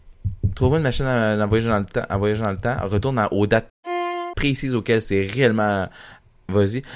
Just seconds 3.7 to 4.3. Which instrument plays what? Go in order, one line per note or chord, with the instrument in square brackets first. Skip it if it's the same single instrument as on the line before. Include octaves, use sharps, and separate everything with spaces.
[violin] F4